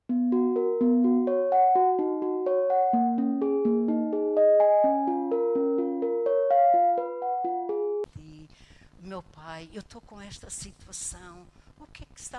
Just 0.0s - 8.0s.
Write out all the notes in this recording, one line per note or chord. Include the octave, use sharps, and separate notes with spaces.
B3
F#4
A#4
B3
F#4
C#5
F#5
F#4
D#4
F#4
C#5
F#5
A#3
C#4
G#4
A#3
D#4
G#4
D#5
G#5
C#4
F4
A#4
C#4
F4
A#4
C#5
F5
F4
B4
F#5
F4
G#4